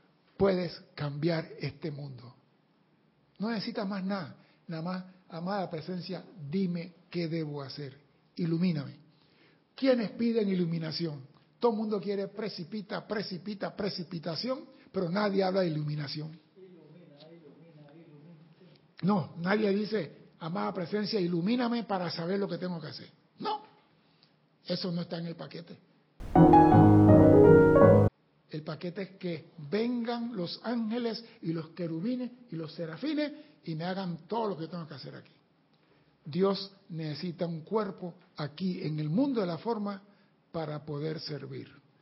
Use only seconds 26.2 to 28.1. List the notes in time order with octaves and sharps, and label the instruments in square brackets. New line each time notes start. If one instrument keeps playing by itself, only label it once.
[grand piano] F2 D#3 F#5
G#5
G#2 D#3 F#5
F#2 D#5
D#3
B4
G#4
F#2 D#3 A#4
C#5
G#2 D#3 B4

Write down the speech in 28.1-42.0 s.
El paquete es que vengan los ángeles y los querubines y los serafines y me hagan todo lo que tengo que hacer aquí. Dios necesita un cuerpo aquí en el mundo de la forma para poder servir.